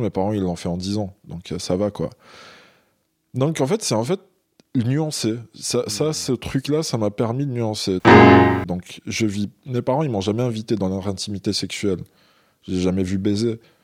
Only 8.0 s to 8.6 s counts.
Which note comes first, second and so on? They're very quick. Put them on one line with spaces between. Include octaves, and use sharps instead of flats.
A#2 F#2 G#3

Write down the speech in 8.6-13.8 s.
Donc, je vis. Mes parents, ils m'ont jamais invité dans leur intimité sexuelle. J'ai jamais vu baiser.